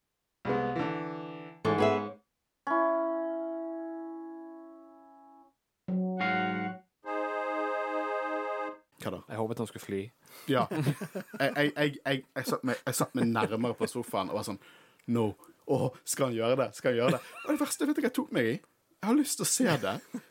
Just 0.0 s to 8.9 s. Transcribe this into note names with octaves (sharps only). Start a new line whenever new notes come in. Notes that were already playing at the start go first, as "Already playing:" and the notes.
C2 G#3 B3
D3 E3
G#2 E3 C#4 A4
B3 G#4 E5
C#4 E4
F#3
G#2 F#4 F5 F#5
D#4 G#4 C5